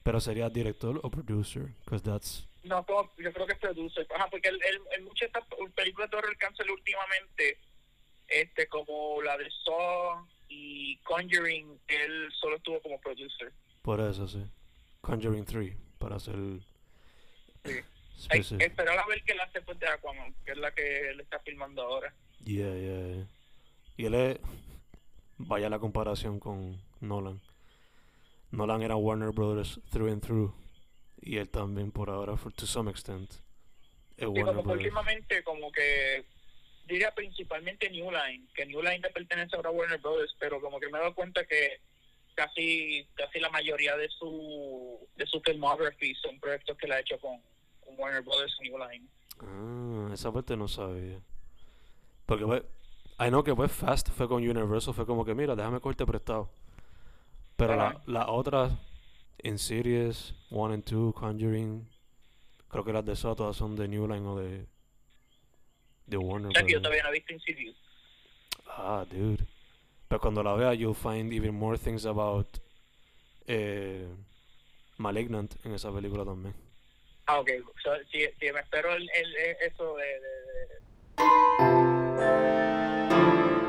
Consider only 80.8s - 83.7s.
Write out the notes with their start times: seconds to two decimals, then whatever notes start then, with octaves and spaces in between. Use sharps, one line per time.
81.18 D#4 B4 A5 C6 C7
81.59 C3 F4 A5
82.17 D#3 A3 C5 E5 A6
83.10 A2 D3 E3 F3 G3 E4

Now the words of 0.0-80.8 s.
Pero sería director o producer, because that's No, como- yo creo que es producer. Ajá, porque él, él, él muchas películas de horror cancel últimamente, este, como la de Saw y Conjuring, él solo estuvo como producer. por eso sí. Conjuring 3 para ser Sí. Hay esperar a ver qué él hace después de Aquaman, que es la que él está filmando ahora. Yeah, yeah, yeah. Y él es vaya la comparación con Nolan. Nolan era Warner Brothers through and through y él también por ahora for, to some extent es Sí, Warner como que Brothers. últimamente, como que diría principalmente New Line, que New Line le pertenece ahora a Warner Brothers, pero como que me he dado cuenta que casi casi la mayoría de su de su filmography son proyectos que él ha hecho con, con Warner Brothers y New Line. Ah, esa parte no sabía. Porque, pues, I know que pues Fast fue con Universal, fue como que, mira, déjame corte prestado. Pero la, Ajá. la otra, Insidious, 1 and 2, Conjuring, creo que las de esas todas son de New Line o de, de Warner O sea yo todavía no he visto Insidious. Ah, dude. Pero cuando la vea, you'll find even more things about eh, Malignant en esa película también. Ah, ok. So, si, si me espero el, el, eso de, de,